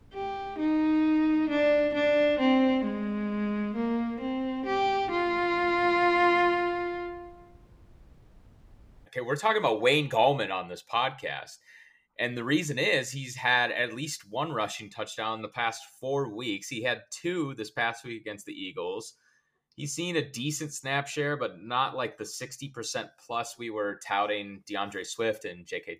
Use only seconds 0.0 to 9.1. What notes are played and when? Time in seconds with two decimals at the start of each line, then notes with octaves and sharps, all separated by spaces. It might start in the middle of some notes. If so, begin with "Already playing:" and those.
0.14 G4
0.59 D#4
1.50 D4
1.94 D4
2.40 C4
2.84 G#3
3.76 A#3
4.20 C4
4.66 G4
5.11 F4